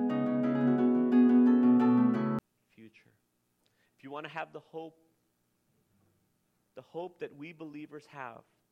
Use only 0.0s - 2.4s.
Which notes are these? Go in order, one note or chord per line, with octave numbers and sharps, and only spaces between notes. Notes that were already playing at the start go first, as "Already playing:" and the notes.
Already playing: G#3 B3 G#4 F#5
C#3 D#4
C#3
C#3 E4
G#4
B3
F#4
B3 F#4
E3
B3 G#4
B3
C#4 A4
B2
B2 A4
A3
C#3 E4